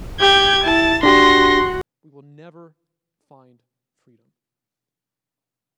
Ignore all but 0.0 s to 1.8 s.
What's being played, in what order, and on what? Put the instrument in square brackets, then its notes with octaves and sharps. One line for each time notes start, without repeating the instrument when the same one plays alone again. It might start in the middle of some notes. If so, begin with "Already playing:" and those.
[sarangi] G4 [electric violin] G6 G#6
[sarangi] E4 [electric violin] A5
[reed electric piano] D4 G4 [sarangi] F#4 [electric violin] C6 A#6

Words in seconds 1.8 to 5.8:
we will never find freedom.